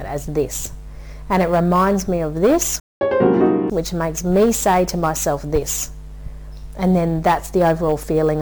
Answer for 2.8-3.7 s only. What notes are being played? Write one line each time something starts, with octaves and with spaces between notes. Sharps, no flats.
C#5
C5
C2 A#2 F#3 C#4 F#4 A#4
F4
D#4 F#4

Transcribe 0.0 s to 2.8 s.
as this and it reminds me of this,